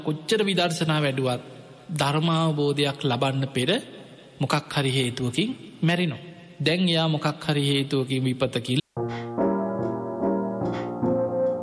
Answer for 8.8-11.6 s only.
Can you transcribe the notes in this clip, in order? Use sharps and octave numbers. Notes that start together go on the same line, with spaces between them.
A#2
G3 C#4 E4 A#4
A#2
G3 C#4 E4 A#4
A#1
A#2 F3 C4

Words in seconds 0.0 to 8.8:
කොච්චර විදර්ශනා වැඩුවත්. ධර්මාවබෝධයක් ලබන්න පෙර මොකක් හරි හේතුවකින් මැරිනෝ. දැන් යා මොකක් හරි හේතුවකින් විපතකින්